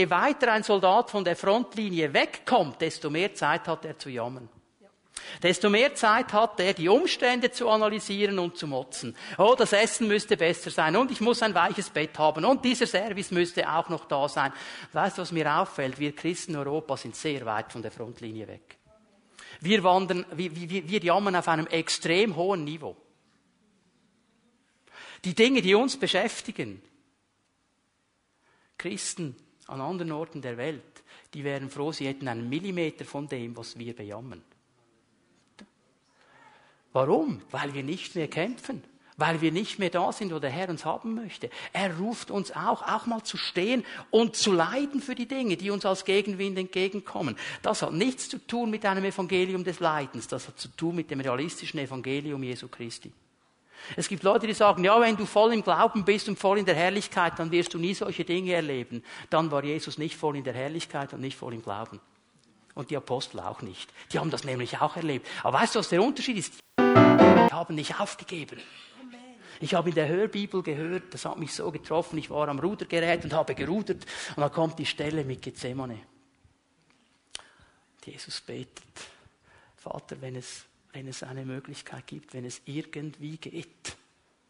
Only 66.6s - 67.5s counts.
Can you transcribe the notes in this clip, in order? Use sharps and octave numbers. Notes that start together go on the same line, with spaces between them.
B3 G4
B1 B2 D4 E5 E6
G2 F#3 A3 C4 E4
F3 A#3 C5 A#5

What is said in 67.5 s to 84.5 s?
Die haben nicht aufgegeben. Ich habe in der Hörbibel gehört, das hat mich so getroffen, ich war am Rudergerät und habe gerudert und da kommt die Stelle mit Gethsemane. Jesus betet, Vater, wenn es, wenn es eine Möglichkeit gibt, wenn es irgendwie geht,